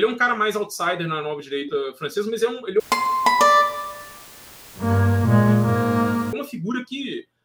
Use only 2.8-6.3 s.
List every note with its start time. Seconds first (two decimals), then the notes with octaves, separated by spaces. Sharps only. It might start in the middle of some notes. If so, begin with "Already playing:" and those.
2.92 C6
3.26 B5
3.41 D5
4.78 G2 A#3
5.25 A#2 G#3
5.64 G#2 A#3